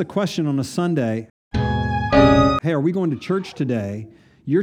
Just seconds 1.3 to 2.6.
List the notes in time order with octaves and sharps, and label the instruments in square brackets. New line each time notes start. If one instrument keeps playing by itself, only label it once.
[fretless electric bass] D#2 G#2 B2 [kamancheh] G#5
[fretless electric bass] E1 A#1 [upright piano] C3 D5 [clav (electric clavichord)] G#3 C#4 [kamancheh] D#6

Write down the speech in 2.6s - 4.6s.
hey, are we going to church today? You're